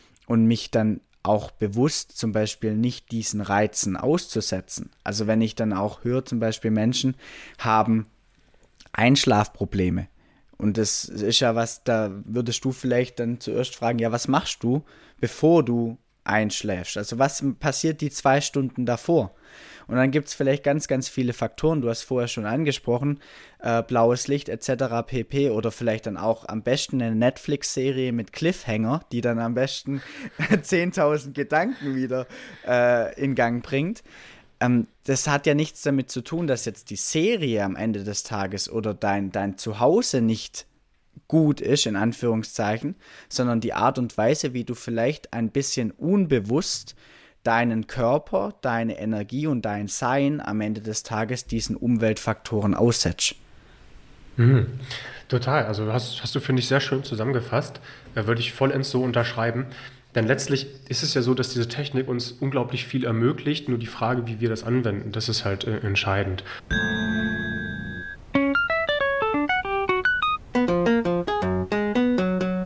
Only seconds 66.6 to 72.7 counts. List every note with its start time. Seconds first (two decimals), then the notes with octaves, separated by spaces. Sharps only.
66.71 F#2 A#2 D3 F3 G#3 A3 G6 G#6
68.35 C#4
68.55 F6
68.70 E5
68.89 D5
69.01 C#5
69.22 A4
69.34 D4
69.49 F#5
69.65 G4
69.89 F#4
70.05 F#6
70.22 D#6
70.55 B3
70.68 F3
70.86 A#3
71.05 F3
71.28 G#4
71.42 F#2
71.72 G#3
71.95 B3
72.18 F#3
72.41 F#3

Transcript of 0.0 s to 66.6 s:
und mich dann auch bewusst zum Beispiel nicht diesen Reizen auszusetzen. Also wenn ich dann auch höre, zum Beispiel Menschen haben Einschlafprobleme. Und das ist ja was, da würdest du vielleicht dann zuerst fragen, ja, was machst du, bevor du einschläfst? Also was passiert die zwei Stunden davor? Und dann gibt es vielleicht ganz, ganz viele Faktoren, du hast vorher schon angesprochen, äh, blaues Licht etc. pp. Oder vielleicht dann auch am besten eine Netflix-Serie mit Cliffhanger, die dann am besten 10.000 Gedanken wieder äh, in Gang bringt. Ähm, das hat ja nichts damit zu tun, dass jetzt die Serie am Ende des Tages oder dein, dein Zuhause nicht gut ist, in Anführungszeichen, sondern die Art und Weise, wie du vielleicht ein bisschen unbewusst deinen Körper, deine Energie und dein Sein am Ende des Tages diesen Umweltfaktoren aussetzt. Mhm. Total. Also hast, hast du, finde ich, sehr schön zusammengefasst. Da würde ich vollends so unterschreiben. Denn letztlich ist es ja so, dass diese Technik uns unglaublich viel ermöglicht. Nur die Frage, wie wir das anwenden, das ist halt äh, entscheidend.